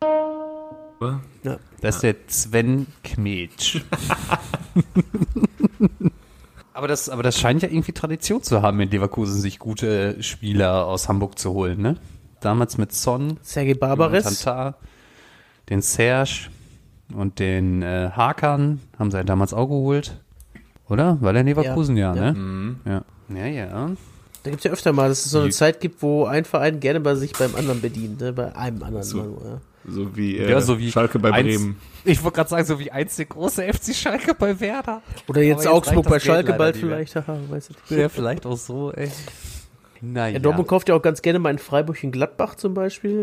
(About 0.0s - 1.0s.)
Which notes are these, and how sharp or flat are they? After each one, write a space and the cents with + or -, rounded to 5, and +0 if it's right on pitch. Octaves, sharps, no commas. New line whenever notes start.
D#4 -10